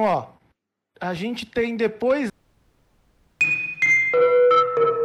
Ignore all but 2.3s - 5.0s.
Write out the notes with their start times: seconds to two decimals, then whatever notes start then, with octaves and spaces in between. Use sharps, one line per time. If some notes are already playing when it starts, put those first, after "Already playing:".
3.41 D#7
3.82 C7
4.14 B4
4.51 E6
4.77 A#4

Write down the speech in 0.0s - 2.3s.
ó. A gente tem, depois